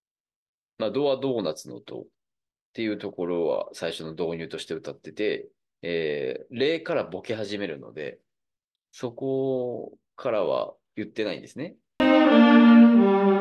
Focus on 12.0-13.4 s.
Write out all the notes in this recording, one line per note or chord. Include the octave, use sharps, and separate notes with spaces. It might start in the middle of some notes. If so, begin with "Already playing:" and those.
Already playing: C4 D#4
A#3 D4
A#3
G3